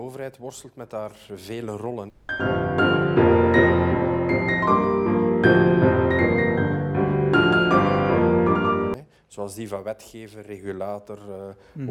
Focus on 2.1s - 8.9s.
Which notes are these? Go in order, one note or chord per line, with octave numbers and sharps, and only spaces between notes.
G6
G1 F2 C3 F6
G2 D3 F3 C4 F6
F1 F2 F3 A#3
F1 F2 F3 C4 A#6
F1 F2 F3 C4
C2 C3 F3 C4 C7
A#6
C6
G2 G3 A#3 D6
G2 F3 A#3
D2 C3 F3 C4 G6
F1 F2 C3 F3 C4
A#6
G1 G2 F3 A#3 C7
A#6
G1 G2 D3 G6
D2 D3 G3
D2 D3 F3 F6
F6
G1 G2 G3 C4 D6
F2 F3 A#3
G2 G3 A#3 D6
F6
D6